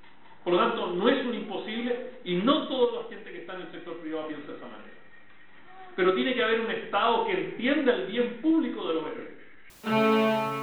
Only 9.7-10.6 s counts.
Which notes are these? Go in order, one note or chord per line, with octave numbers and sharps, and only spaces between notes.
C#3 A3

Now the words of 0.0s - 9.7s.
Por lo tanto, no es un imposible y no toda la gente que está en el sector privado piensa de esa manera. Pero tiene que haber un Estado que entienda el bien público de lo verde.